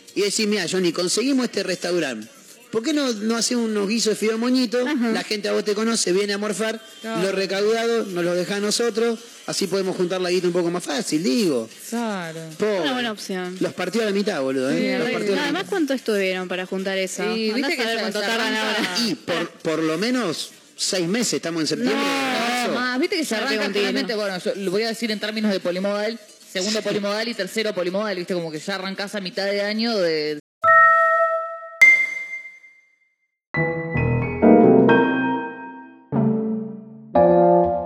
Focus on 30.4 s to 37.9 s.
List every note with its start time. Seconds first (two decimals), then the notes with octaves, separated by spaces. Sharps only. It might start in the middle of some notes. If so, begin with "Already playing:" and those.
30.64 E5 E6 A#6
31.81 C7
33.54 E3 B6
33.94 E1 D#7
34.22 G#4 C#7
34.42 G3 A3 A#3 D#4 B4 F5
34.62 C3 F#3 A3 A#3
34.87 C4 E4 A#4 A#5 G6 D#7
36.12 C#3 G3 A3
37.15 F3 B3 D5 F5 G#5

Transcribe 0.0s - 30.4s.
y decir, mira, Johnny, conseguimos este restaurante. ¿Por qué no, no hacemos unos guisos de fideo moñito? La gente a vos te conoce, viene a morfar, Claro. lo recaudado nos lo deja a nosotros, así podemos juntar la guita un poco más fácil, digo. Claro. Pobre. Una buena opción. Los partió a la mitad, boludo, ¿eh? Sí, Los partió Además, ¿cuánto estuvieron para juntar eso? Sí, viste a que cuánto tardan ahora. Y por, por lo menos seis meses, estamos en septiembre. No, más, viste que se arranca realmente, bueno, yo lo voy a decir en términos de polimodal, segundo polimodal y tercero polimodal, viste, como que ya arrancás a mitad de año del